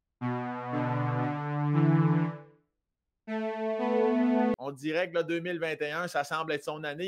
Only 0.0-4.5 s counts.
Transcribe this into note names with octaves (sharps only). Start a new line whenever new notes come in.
B2
D3
D3
E3
A3
B3